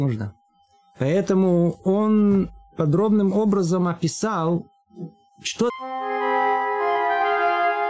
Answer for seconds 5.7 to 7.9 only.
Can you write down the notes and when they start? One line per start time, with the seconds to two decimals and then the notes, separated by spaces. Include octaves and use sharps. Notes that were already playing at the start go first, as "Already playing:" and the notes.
Already playing: C6
5.81 C4
6.01 G#4
6.10 C6
6.20 C4 B5
6.40 G#4
6.60 G#4
6.80 F4 C6
6.94 B5
6.99 F4
7.09 G5
7.19 G#4 F5
7.39 F4 F5
7.59 G#4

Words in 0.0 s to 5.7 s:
нужда. Поэтому он подробным образом описал, что